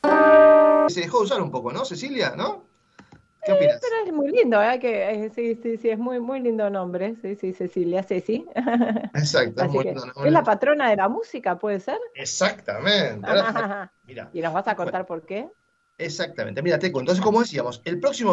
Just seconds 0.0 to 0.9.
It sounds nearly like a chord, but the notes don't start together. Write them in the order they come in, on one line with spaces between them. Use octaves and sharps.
D4 G4 D#4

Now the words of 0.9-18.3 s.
se dejó de usar un poco, ¿no? Cecilia, ¿no? ¿Qué opinas? pero es muy lindo, ¿eh? Que, eh, sí, sí, sí, es muy, muy lindo nombre. Sí, sí, Cecilia, Ceci. Exacto, es muy lindo nombre. Es la patrona de la música, ¿puede ser? Exactamente. Mira, ¿Y nos vas a contar por qué? Exactamente, mira, Teco. Entonces, como decíamos, el próximo